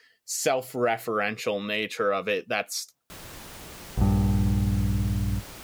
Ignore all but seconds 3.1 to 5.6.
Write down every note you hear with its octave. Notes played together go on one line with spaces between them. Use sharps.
A#1 G2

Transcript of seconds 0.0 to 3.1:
self-referential nature of it that's